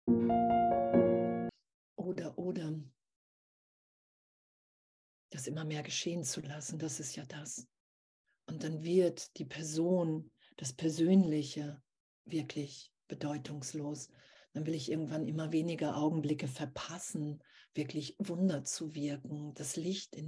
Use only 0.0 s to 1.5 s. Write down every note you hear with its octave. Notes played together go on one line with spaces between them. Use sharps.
A#2 F3 A#3
F5
F5
C#5
A#2 F3 A#3 C#5